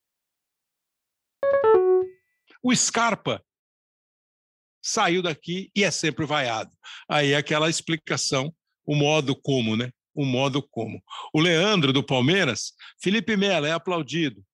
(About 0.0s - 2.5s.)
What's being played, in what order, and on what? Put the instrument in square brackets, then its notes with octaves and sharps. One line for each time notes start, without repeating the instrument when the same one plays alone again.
[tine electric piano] C#5
C#5
A4
F#4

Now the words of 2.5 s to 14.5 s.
O Scarpa saiu daqui e é sempre vaiado. Aí é aquela explicação, o modo como, né? O modo como. O Leandro, do Palmeiras, Felipe Melo é aplaudido.